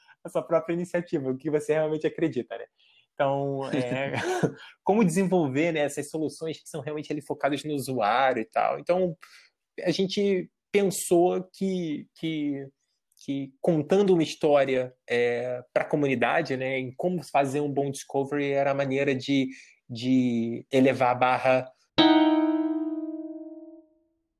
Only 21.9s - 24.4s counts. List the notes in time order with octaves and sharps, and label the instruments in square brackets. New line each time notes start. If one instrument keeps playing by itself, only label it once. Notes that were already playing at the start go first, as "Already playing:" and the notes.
[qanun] D#4 E4 F#5 G5